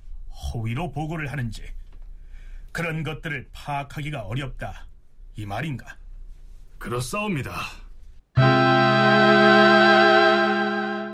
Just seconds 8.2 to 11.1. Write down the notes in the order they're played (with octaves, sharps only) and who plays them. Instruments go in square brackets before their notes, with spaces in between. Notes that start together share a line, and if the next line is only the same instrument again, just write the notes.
[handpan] C3 [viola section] G#3 F4 [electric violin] E5 G5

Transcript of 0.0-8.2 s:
허위로 보고를 하는지 그런 것들을 파악하기가 어렵다 이 말인가? 그렇사옵니다.